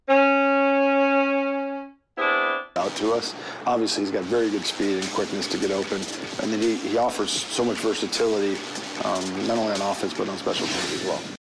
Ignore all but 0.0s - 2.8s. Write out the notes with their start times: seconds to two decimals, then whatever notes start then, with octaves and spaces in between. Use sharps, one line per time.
0.09 C#4
2.18 B3 C4 D4 E4 G#4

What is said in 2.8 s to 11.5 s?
out to us. Obviously, he's got very good speed and quickness to get open, and then he, he offers so much versatility, um, not only on offense but on special teams as well.